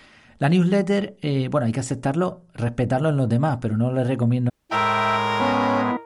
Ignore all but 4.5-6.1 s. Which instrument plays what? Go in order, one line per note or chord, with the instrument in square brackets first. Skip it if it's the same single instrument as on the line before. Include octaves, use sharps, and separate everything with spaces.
[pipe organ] A2 G#3 [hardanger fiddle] A#4 [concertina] E5 G5
[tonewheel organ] B3 [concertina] C#4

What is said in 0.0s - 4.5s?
La newsletter, eh, bueno, hay que aceptarlo, respetarlo en los demás, pero no le recomiendo